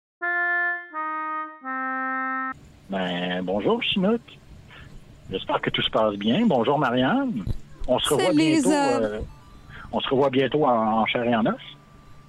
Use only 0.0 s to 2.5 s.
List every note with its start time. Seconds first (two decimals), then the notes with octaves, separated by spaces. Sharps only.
0.23 F4
0.93 D#4
1.64 C4